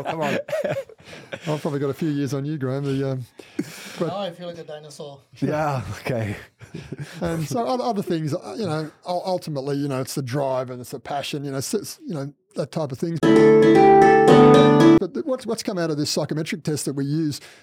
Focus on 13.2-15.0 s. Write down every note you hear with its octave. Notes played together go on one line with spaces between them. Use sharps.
D3 A3 E4
A4
E4
G4
A4
D3 A3 B3
D4
E4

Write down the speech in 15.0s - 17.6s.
But what's what's come out of this psychometric test that we use?